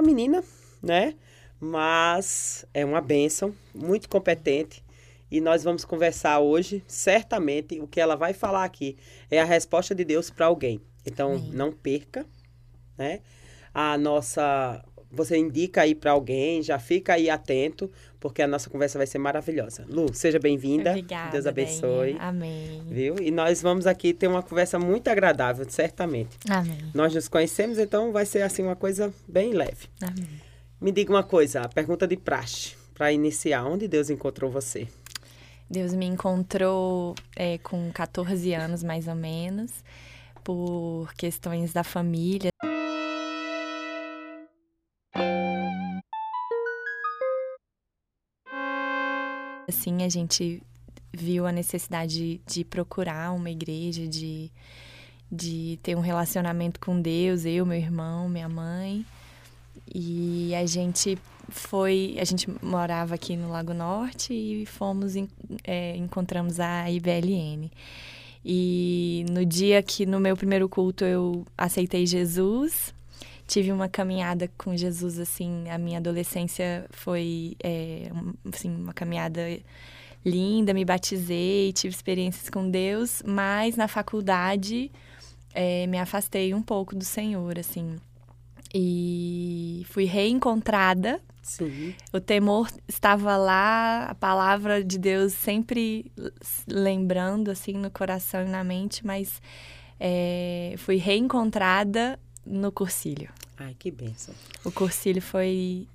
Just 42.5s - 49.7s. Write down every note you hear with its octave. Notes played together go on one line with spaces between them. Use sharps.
D#4 B4 D#5 E5
F#2 F#3 F4 C5 G5
A5
B5
A#4
F#6
G#6
D#6
C5
C#4 C5